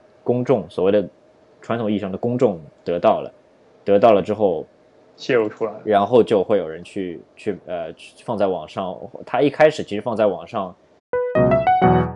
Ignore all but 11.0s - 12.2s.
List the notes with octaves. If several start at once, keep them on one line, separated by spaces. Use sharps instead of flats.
B4
C#2 B2 F#3 D#5
E5
F#5
E2 B2 F#3 F#5